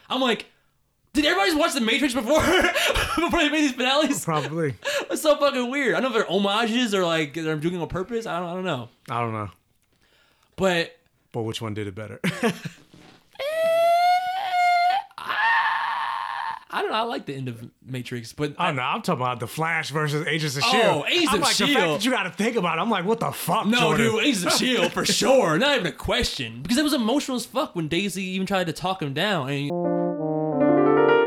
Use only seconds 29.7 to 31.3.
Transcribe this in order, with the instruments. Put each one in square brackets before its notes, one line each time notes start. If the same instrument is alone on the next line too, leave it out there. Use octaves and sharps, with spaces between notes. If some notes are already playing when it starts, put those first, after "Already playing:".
Already playing: [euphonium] F3
[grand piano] D4
[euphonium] D#3
[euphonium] D3 [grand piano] C4
[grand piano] D4
F4
G4
A4
A#4
A#4